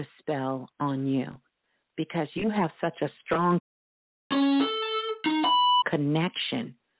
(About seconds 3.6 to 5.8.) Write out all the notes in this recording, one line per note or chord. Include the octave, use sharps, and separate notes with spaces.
C#4
A4
D#4
B5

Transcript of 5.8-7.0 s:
connection